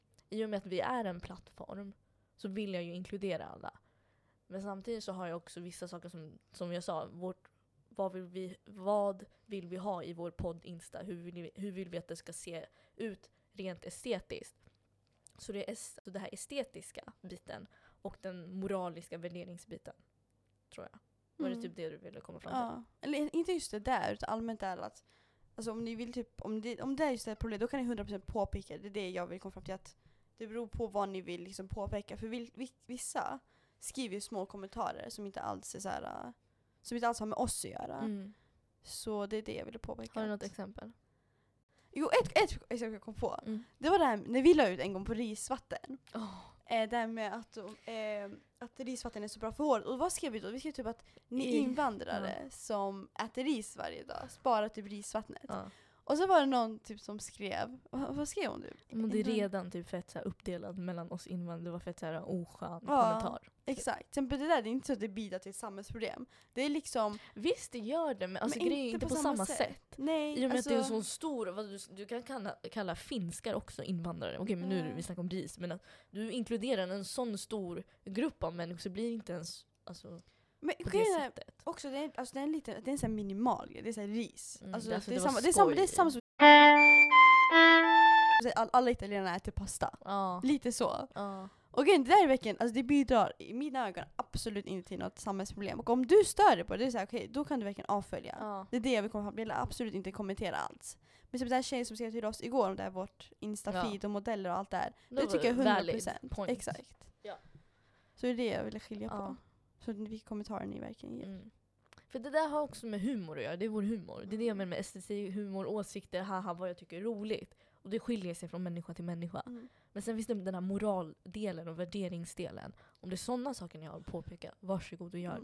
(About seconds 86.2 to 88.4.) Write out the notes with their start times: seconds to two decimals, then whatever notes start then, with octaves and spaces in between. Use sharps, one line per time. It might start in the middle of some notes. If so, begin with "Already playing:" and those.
86.41 D4
86.78 D7
87.12 C6
87.52 E4
87.85 A5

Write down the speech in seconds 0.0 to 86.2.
i och med att vi är en plattform så vill jag ju inkludera alla. Men samtidigt så har jag också vissa saker som, som jag sa, vårt, vad, vill vi, vad vill vi ha i vår podd Insta? Hur vill, vi, hur vill vi att det ska se ut rent estetiskt? Så det är så det här estetiska biten och den moraliska värderingsbiten. Tror jag. Var det Mm. typ det du ville komma fram till? Ja. Eller inte just det där, utan allmänt är att alltså, om ni vill typ, om det, om det är just det här problemet, då kan ni 100% påpeka det. är det jag vill komma fram till. att Det beror på vad ni vill liksom påpeka. För vissa skriver ju små kommentarer som inte alls är så här, som inte alls har med oss att göra. Mm. Så det är det jag ville påpeka. Har du något exempel? Jo, ett, ett exempel jag kom på. Mm. Det var det här när vi la ut en gång på risvatten. Oh, Eh, det här med att, eh, att risvatten är så bra för håret. Och vad skrev vi då? Vi skrev typ att ni invandrare som äter ris varje dag sparar typ risvattnet. Ja. Och så var det någon typ som skrev, vad, vad skrev hon nu? Men det är redan typ fett så här uppdelat mellan oss invandrare. Det var fett så här oskön Ja. kommentar. Exakt. Sen, det där det är inte så att det bidrar till ett samhällsproblem. Det är liksom, Visst det gör det men, alltså, Men grejen är inte på, samma sätt. nej. I och med alltså, att det är en sån stor, vad du, du kan kalla, kalla finskar också invandrare. Okej men nu Ja. vi snackar om ris. Men att du inkluderar en sån stor grupp av människor så blir det inte ens alltså, men på det grejen är sättet. också, det är, alltså, det är en liten, det är en sån här minimal grej. Det är så här ris. Mm, alltså, det- alltså, det, är det samma, det, är samma, det är samma som